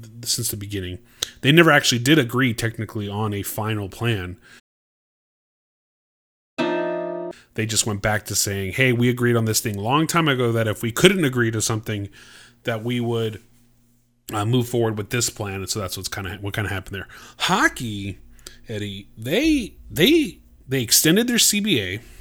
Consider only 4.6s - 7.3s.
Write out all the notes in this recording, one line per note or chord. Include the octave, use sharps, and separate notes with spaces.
F3 D4 D#4 E5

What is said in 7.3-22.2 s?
They just went back to saying, "Hey, we agreed on this thing long time ago that if we couldn't agree to something, that we would uh, move forward with this plan." And so that's what's kind of what kind of happened there. Hockey, Eddie, they they they extended their CBA